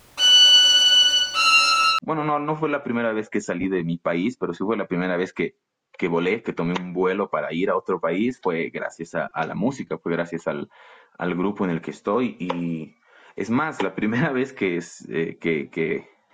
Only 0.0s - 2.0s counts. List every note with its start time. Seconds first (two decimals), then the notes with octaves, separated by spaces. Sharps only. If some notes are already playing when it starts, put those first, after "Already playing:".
0.19 F#6
1.36 E6 F6